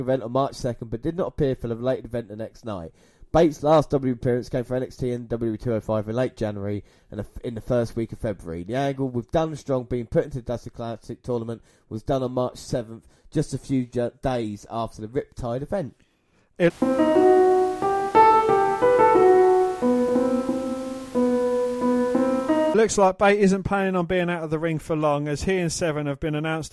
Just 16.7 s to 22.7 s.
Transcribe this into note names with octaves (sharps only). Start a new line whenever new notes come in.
C4
D#4
F#4
G4
A4
G4
B4
A4
F#4
B3
B3
C4
C4
B3
B3
C4
D#4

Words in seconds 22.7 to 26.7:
looks like Bate isn't planning on being out of the ring for long, as he and Seven have been announced